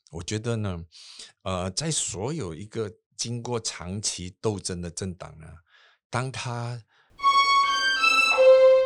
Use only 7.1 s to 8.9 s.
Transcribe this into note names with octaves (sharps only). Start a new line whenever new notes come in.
C#6
G6
E6
C5